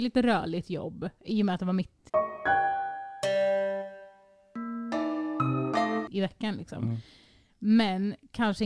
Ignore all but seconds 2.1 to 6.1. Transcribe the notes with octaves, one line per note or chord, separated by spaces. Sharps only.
D#5 C#6
G5 F#6 G#6
G3
A#3
E3 D#4 D5
C3 D#6
A3 F4 A4 F5 D6 A#6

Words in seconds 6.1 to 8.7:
i veckan. Liksom. Mm. Men kanske